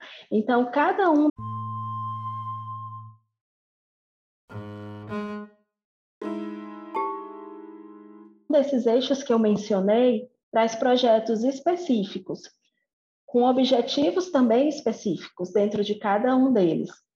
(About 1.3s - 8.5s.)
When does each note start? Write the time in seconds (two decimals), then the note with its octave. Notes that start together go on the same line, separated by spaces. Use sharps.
1.38 A2 C6
4.50 G#2
5.10 G#3
6.22 G#3 D#4 E4
6.95 G4 A5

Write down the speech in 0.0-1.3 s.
Então, cada um